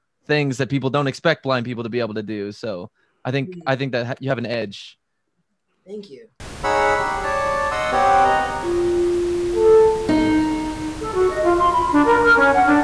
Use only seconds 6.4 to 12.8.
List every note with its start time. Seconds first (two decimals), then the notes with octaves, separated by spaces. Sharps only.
6.64 D#4 G#4 C#5 F#5 B5 E6
6.99 G4
7.24 C#5 D5 A5
7.71 D#5 F#5 C6 D#6 E6
7.92 B3 C4 G4 C#5 F#5
8.24 D#5 A#5
8.63 F4
9.54 A4
10.09 D#4
11.01 A4
11.14 F#4
11.31 D#5
11.44 F4
11.58 C6
11.74 B5
11.92 D4
12.05 A#4
12.24 F6
12.36 C#4
12.54 F#5
12.67 D4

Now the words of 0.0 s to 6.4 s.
things that people don't expect blind people to be able to do. So I think mm-hmm. I think that you have an edge. Thank you.